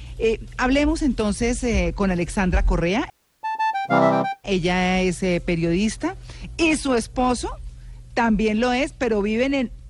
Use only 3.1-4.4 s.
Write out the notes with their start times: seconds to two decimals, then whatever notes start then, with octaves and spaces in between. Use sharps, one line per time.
3.44 A5
3.59 A5
3.74 G5
3.89 C3 E3 G3 C4 F5
4.02 E5
4.12 G5
4.24 G5